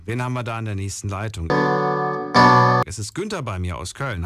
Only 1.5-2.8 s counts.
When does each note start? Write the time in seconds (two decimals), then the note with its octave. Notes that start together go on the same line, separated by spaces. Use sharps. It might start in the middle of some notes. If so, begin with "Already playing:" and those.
Already playing: D3 F#3 B3 D4
2.35 B2 F#3 B3 D4